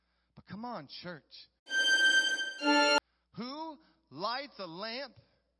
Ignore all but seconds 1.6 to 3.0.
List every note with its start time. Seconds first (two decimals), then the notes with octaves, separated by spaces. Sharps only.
1.70 G6
2.62 D4 A4 F6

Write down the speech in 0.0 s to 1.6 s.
But come on, church.